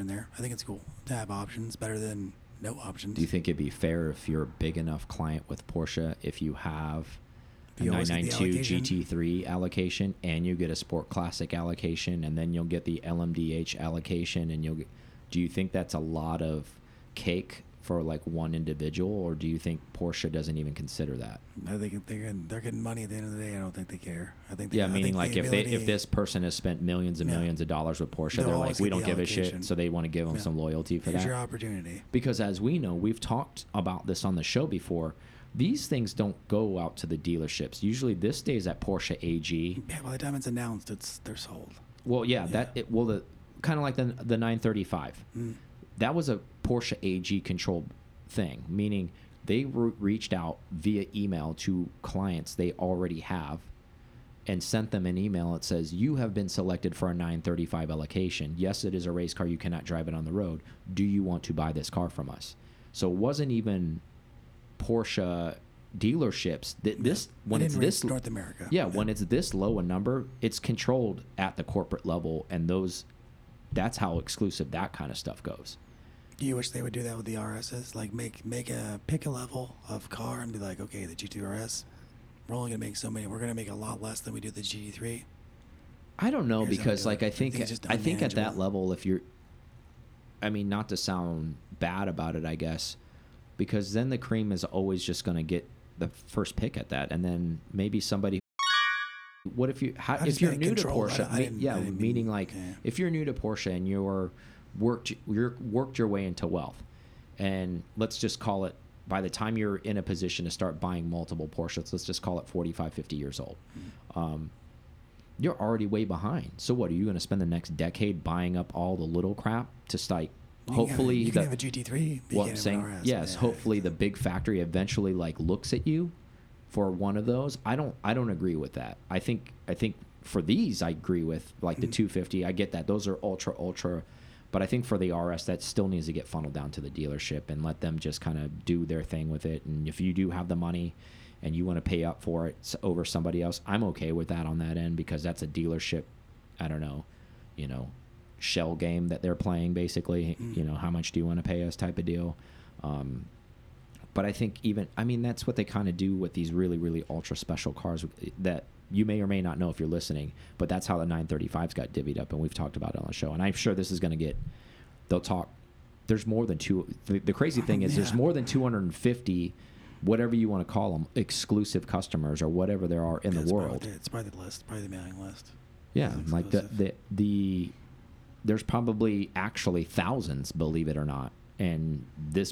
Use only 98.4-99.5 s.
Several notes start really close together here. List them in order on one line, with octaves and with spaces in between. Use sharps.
C#6 A#6 F#6 G#6 D6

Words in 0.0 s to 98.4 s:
and there, I think it's cool to have options better than no options. Do you think it'd be fair if you're a big enough client with Porsche if you have You always get the 992? GT3 allocation and you get a Sport Classic allocation and then you'll get the LMDH allocation and you'll get, do you think that's a lot of cake for like one individual or do you think Porsche doesn't even consider that? I think they're getting, they're getting money at the end of the day. I don't think they care. I think they, Yeah, I meaning think like the if they if this person has spent millions and Yeah. millions of dollars with Porsche, they're like we don't give a shit, so they want to give them Yeah. some loyalty for here's that. your opportunity. because as we know we've talked about this on the show before these things don't go out to the dealerships. Usually this stays at porsche ag Yeah, by the time it's announced, it's they're sold. well yeah, that it, well the kind of like the, the 935 Mm. that was a porsche ag controlled thing meaning they re reached out via email to clients they already have and sent them an email that says you have been selected for a 935 allocation. Yes it is a race car. You cannot drive it on the road. Do you want to buy this car from us? So it wasn't even porsche dealerships that this when it's this North America. yeah when it's this low a number it's controlled at the corporate level and those that's how exclusive that kind of stuff goes Do you wish they would do that with the RSs? Like make make a pick a level of car and be like, okay, the GT RS, we're only gonna make so many. We're gonna make a lot less than we do the GT3. I don't know Here's because like. I think just I think at that level if you're I mean not to sound bad about it I guess because then the cream is always just going to get the first pick at that and then maybe somebody